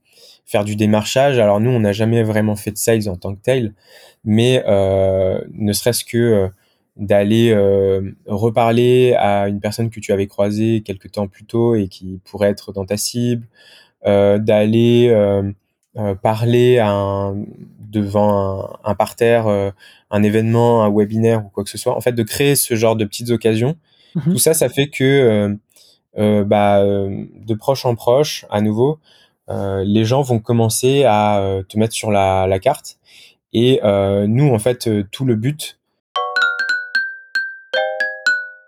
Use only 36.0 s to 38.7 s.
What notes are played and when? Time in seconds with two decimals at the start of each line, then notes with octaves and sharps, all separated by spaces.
36.16 B4 D5 F#5 C#6
36.36 F#6
36.42 F6
36.59 G6
36.69 F#6
36.95 G6
37.35 G6
37.74 C5 D#5 G5 G6
38.00 G#6
38.26 F#6